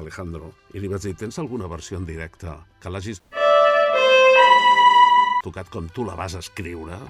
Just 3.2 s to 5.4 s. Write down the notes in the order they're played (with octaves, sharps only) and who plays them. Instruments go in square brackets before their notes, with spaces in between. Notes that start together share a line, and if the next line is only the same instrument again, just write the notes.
[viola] D5 E5
C5
B5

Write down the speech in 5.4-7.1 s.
tocat com tu la vas escriure?